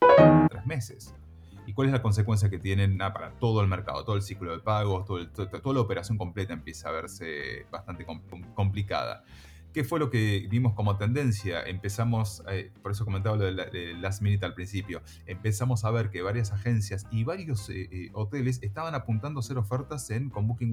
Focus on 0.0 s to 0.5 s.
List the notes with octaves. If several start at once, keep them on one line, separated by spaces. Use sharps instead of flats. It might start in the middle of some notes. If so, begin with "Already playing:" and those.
B4
C#5
E2 D#3 D#5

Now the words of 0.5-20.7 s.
tres meses. ¿Y cuál es la consecuencia que tienen ah, para todo el mercado, todo el ciclo de pagos, todo toda la operación completa empieza a verse bastante complicada? ¿Qué fue lo que vimos como tendencia? Empezamos, eh, por eso comentaba lo de, Last Minute al principio, empezamos a ver que varias agencias y varios eh, eh, hoteles estaban apuntando a hacer ofertas en, con Booking